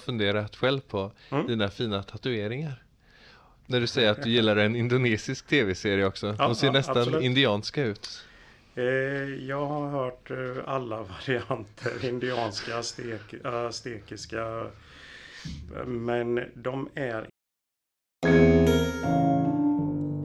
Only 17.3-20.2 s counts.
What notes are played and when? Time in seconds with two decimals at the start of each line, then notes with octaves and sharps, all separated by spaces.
18.23 E2 C4 G#6 C#7
18.67 A#4
19.03 A1 C#3 F5
19.44 D4
19.78 G1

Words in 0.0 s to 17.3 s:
funderat själv på Mm. dina fina tatueringar. När du säger att du gillar en indonesisk tv-serie också. Ja, De ser ja, nästan absolut. indianska ut. Eh, jag har hört eh, alla varianter. Indianska, stek, aztekiska. Men de är